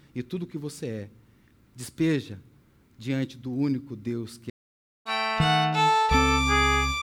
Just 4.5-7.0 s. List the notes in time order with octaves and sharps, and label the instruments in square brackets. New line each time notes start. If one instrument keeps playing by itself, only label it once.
[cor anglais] A3 [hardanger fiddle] G5
[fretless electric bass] D#3 [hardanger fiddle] F#5
[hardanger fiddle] A4
[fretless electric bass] C#2 C4 [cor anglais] A4 [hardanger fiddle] D6
[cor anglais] G#4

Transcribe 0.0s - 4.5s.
e tudo que você é, despeja diante do único Deus que